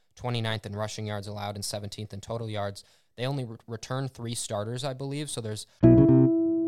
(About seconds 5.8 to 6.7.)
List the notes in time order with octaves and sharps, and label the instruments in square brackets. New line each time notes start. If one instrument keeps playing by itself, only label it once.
[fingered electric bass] B1 B2 [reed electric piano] E4
[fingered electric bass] C#3
C3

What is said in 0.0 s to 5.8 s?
29th in rushing yards allowed, and 17th in total yards. They only re- returned three starters, I believe. So there's